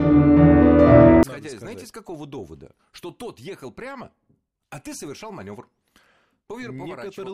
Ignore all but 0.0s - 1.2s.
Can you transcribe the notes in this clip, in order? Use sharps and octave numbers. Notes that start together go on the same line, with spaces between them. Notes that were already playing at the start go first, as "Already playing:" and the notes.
Already playing: E2 D3 D4 D5
D3
E2
B3
D5
B1 E4 E5